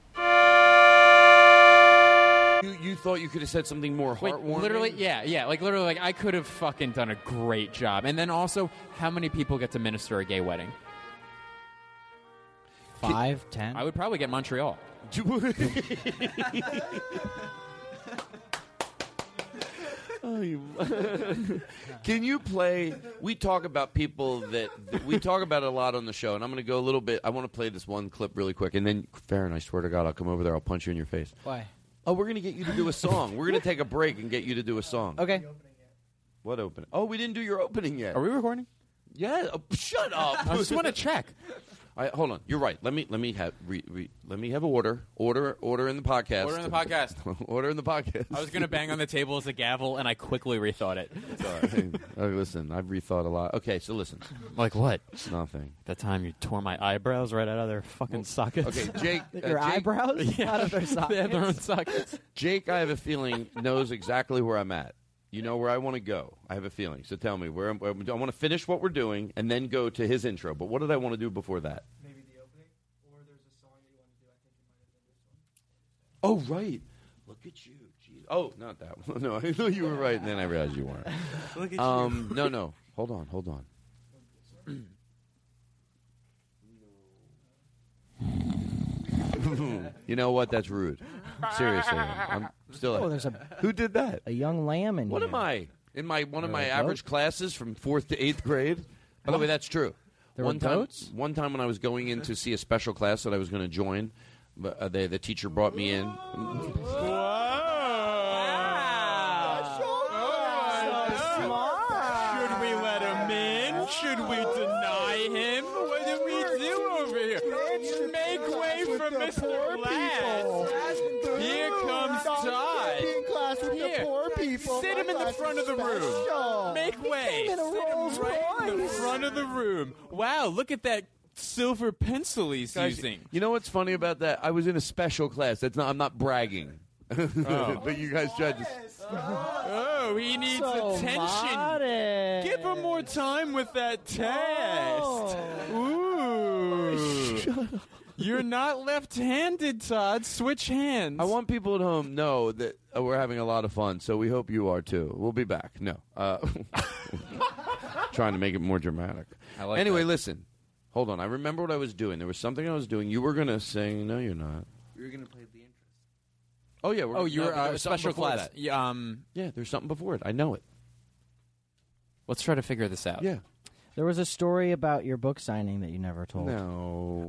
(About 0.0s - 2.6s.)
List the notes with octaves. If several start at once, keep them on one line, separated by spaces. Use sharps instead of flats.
F4 D5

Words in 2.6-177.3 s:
you you thought you could have said something more Like heartwarming? literally, yeah, yeah. Like literally, like I could have fucking done a great job. And then also, how many people get to minister a gay wedding? Five, ten. I would probably get Montreal. Oh, you- Can you play? We talk about people that, that we talk about a lot on the show, and I'm going to go a little bit. I want to play this one clip really quick, and then Farren, I swear to God, I'll come over there. I'll punch you in your face. Why? Oh, we're going to get you to do a song. we're going to take a break and get you to do a song. Okay. What opening? Oh, we didn't do your opening yet. Are we recording? Yeah. Oh, shut up. I just want to check. I, hold on. You're right. Let me let me have re, re, let me have order. Order order in the podcast. Order in the podcast. order in the podcast. I was gonna bang on the table as a gavel, and I quickly rethought it. It's all right. oh, listen, I've rethought a lot. Okay, so listen. Like what? Nothing. That time you tore my eyebrows right out of their fucking sockets. Okay, Jake. uh, Your Jake- eyebrows out of their sockets. They have their own sockets. Jake, I have a feeling knows exactly where I'm at. You know where I want to go. I have a feeling. So tell me where, I'm, I want to finish what we're doing and then go to his intro. But what did I want to do before that? Maybe the opening, or there's a song that you want to do. I think it might have been this one. Oh, right. Look at you. Jeez. Oh, not that one. No, I thought you were right, and then I realized you weren't. Look at you. um, No, no. Hold on, hold on. you know what? That's rude. Seriously, I'm still. Oh, there's a Who did that? a young lamb in What here. am I? In my one of my were average classes from fourth to eighth grade. By the way, that's true. There were one time, goats? one time when I was going in to see a special class that I was going to join, but uh, they, the teacher brought me in. Wow. Should we let him in? Should we deny him? What did we do over here? Make way for Mr. in the front of the room. Make way. Sit right in the front of the room. Wow, look at that silver pencil he's Guys, using. You know what's funny about that? I was in a special class. That's not. I'm not bragging. Oh. but you guys tried to. Oh, he needs So attention. modest. Give him more time with that test. Ooh. You're not left-handed, Todd. Switch hands. I want people at home know that uh, we're having a lot of fun. So we hope you are too. We'll be back. No, uh, trying to make it more dramatic. I like anyway, that. listen. Hold on. I remember what I was doing. There was something I was doing. You were gonna sing. No, you're not. You were gonna play the interest. Oh yeah. We're, Oh, you're no, uh, special class. that. Yeah, um, Yeah, there's something before it. I know it. let's try to figure this out. Yeah. There was a story about your book signing that you never told. No.